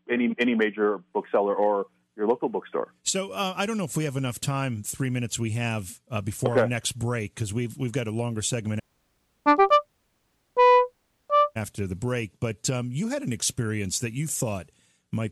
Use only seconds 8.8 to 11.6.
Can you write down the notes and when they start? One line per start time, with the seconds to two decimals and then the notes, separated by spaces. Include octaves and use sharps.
9.47 D4
9.59 G4
9.71 D5
10.58 B4
11.32 D5